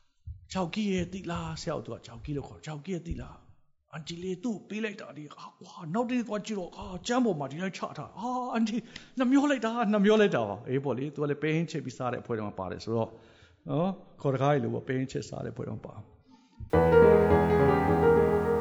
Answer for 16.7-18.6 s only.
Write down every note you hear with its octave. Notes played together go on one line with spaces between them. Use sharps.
E2 B4
A#4
G#3
G#4
E2 G#4
G#4
C#3
G4
E2 G#4
A#4
G#3 G#4
G#4
A#4